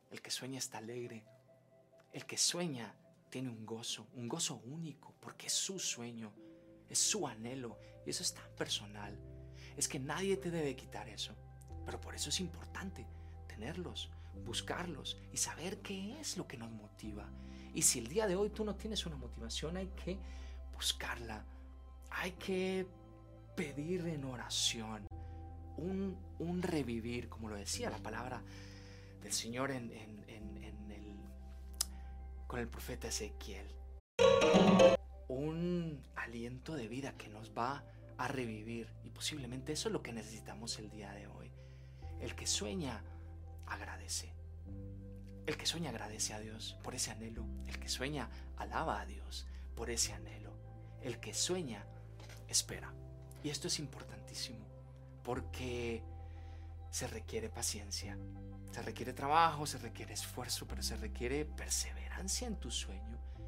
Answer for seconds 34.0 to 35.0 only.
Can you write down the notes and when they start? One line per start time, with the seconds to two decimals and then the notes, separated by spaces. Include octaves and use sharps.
34.19 A#4 B4 C#5
34.41 D4 D#4 A#4
34.54 F#3 G#3
34.68 F#2
34.79 E4 A4 C5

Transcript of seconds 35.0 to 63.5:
Un aliento de vida que nos va a revivir. Y posiblemente eso es lo que necesitamos el día de hoy. El que sueña, agradece. El que sueña agradece a Dios por ese anhelo. El que sueña alaba a Dios por ese anhelo. El que sueña espera. Y esto es importantísimo porque se requiere paciencia, se requiere trabajo, se requiere esfuerzo, pero se requiere perseverancia en tu sueño